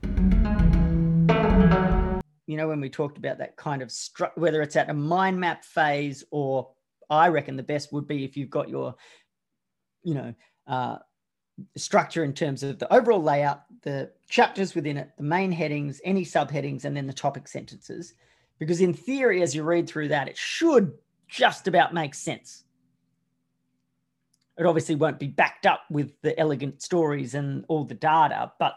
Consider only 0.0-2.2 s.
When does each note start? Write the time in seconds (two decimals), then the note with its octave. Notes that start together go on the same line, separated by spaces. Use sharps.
0.03 G#3
0.17 F#3
0.31 A3
0.45 G#3
0.59 E3
0.73 E3
1.29 A3
1.43 G#3
1.50 F#3
1.60 E3
1.71 F#3
1.92 G#3